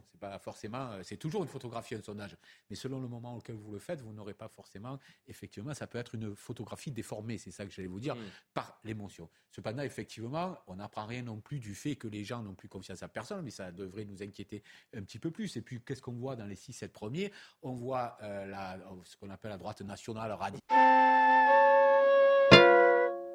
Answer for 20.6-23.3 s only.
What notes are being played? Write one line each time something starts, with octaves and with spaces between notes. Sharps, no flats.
C4 A5
C#5
F4 B4 F5